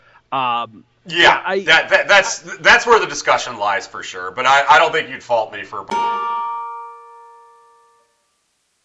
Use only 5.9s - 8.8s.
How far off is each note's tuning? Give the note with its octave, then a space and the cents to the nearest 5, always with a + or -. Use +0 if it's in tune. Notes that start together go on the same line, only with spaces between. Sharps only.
A#4 +0 D5 +0